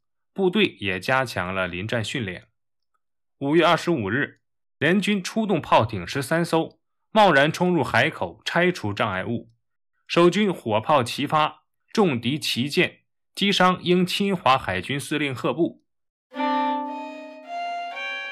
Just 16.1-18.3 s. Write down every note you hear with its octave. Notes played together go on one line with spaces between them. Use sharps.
C4 D4
D#5
F5
C#5 G5